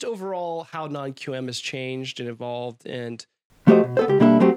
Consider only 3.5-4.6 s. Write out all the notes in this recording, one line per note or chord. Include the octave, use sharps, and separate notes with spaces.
F3 A3 F#4 G4 C5 D#5
B2
B3 A4 C5
C#2 G4
B2 G3 A#3 D4 E4 A4
F#3 A3 C4 F#4 G4